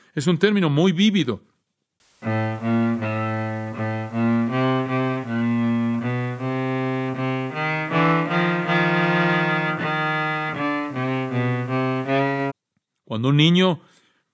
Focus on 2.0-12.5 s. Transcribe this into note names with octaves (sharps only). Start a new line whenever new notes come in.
A2
A#2
A2
A2
A#2
C3
C3
A#2
B2
C3
C3
D#3
D3 E3
D#3 F3
D#3 F3
D#3
D3
C3
B2
C3
C#3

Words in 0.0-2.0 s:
Es un término muy vívido.